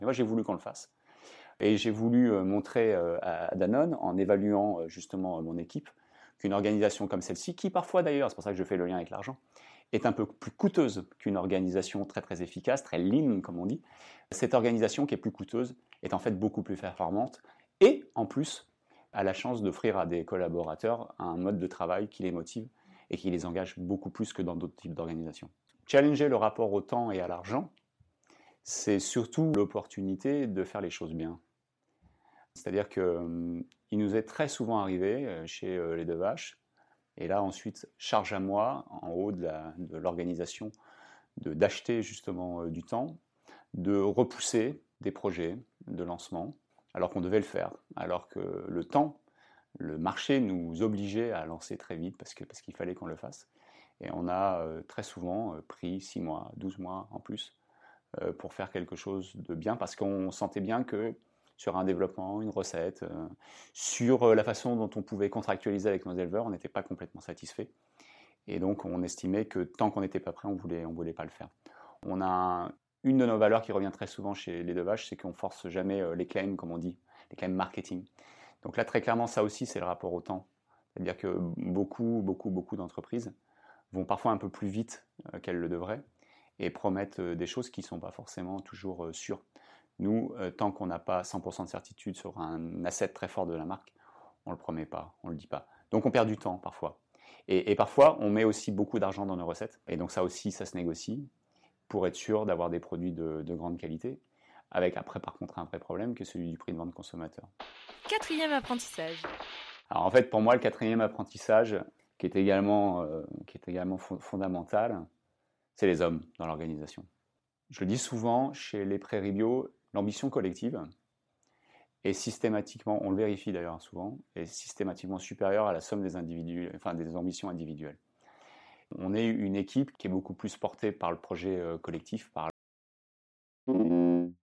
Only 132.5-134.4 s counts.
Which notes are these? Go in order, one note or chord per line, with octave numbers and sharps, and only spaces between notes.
C3
F#2
A2
E2
F2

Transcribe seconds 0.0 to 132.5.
Mais moi, j'ai voulu qu'on le fasse. Et j'ai voulu euh, montrer euh, à Danone, en évaluant justement mon équipe, qu'une organisation comme celle-ci, qui parfois d'ailleurs, c'est pour ça que je fais le lien avec l'argent, est un peu plus coûteuse qu'une organisation très très efficace, très lean comme on dit. Cette organisation qui est plus coûteuse est en fait beaucoup plus performante et en plus a la chance d'offrir à des collaborateurs un mode de travail qui les motive et qui les engage beaucoup plus que dans d'autres types d'organisations. Challenger le rapport au temps et à l'argent, c'est surtout l'opportunité de faire les choses bien. C'est-à-dire qu'il hum, nous est très souvent arrivé euh, chez euh, les deux vaches, et là ensuite charge à moi, en haut de l'organisation, d'acheter justement du temps, de repousser des projets de lancement, alors qu'on devait le faire, alors que le temps, le marché nous obligeait à lancer très vite parce qu'il fallait qu'on le fasse. Et on a euh, très souvent euh, pris 6 mois, 12 mois en plus euh, pour faire quelque chose de bien parce qu'on sentait bien que sur un développement, une recette, sur la façon dont on pouvait contractualiser avec nos éleveurs, on n'était pas complètement satisfait. Et donc on estimait que tant qu'on n'était pas prêt, on on voulait pas le faire. On a une de nos valeurs qui revient très souvent chez les deux vaches, c'est qu'on force jamais les claims, comme on dit, les claims marketing. Donc là, très clairement, ça aussi, c'est le rapport au temps. C'est-à-dire que beaucoup, beaucoup, beaucoup d'entreprises vont parfois un peu plus vite euh, qu'elles le devraient et promettent euh, des choses qui ne sont pas forcément toujours euh, sûres. Nous, tant qu'on n'a pas 100% de certitude sur un asset très fort de la marque, on ne le promet pas, on ne le dit pas. Donc on perd du temps parfois. Et, parfois, on met aussi beaucoup d'argent dans nos recettes. Et donc ça aussi, ça se négocie pour être sûr d'avoir des produits de, de grande qualité avec après par contre un vrai problème que celui du prix de vente consommateur. Quatrième apprentissage. Alors en fait pour moi le quatrième apprentissage qui est également, euh, qui est également fondamental, c'est les hommes dans l'organisation. Je le dis souvent chez les prairies bio, l'ambition collective est systématiquement, on le vérifie d'ailleurs souvent, est systématiquement supérieure à la somme des individus, enfin des ambitions individuelles. On est une équipe qui est beaucoup plus portée par le projet euh, collectif, par